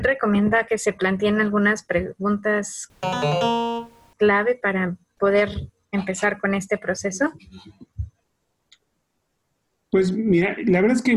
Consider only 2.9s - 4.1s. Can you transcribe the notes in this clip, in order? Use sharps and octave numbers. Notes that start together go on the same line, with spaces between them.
F#3
B3
D3
F3
A#3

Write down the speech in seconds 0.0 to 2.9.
recomienda que se planteen algunas preguntas